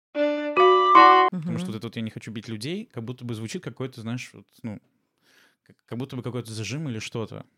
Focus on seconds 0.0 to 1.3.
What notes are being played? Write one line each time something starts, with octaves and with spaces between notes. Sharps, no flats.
D4
F#4 F5 B5 D6
E4 F#4 D5 A5 C6